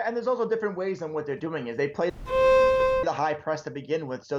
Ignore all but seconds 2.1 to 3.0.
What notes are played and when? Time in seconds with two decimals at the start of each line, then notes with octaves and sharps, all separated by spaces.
2.30 C5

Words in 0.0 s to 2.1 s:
and there's also different ways on what they're doing. Is they play